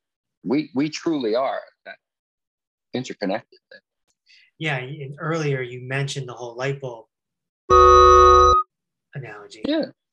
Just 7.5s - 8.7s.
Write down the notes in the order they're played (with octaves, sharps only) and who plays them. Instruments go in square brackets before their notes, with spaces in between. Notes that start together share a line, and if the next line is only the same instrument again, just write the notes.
[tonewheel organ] F#1 D2 B4 [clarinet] F#4 [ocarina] D#6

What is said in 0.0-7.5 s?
We we truly are that interconnected. Thing. Yeah. And earlier you mentioned the whole light bulb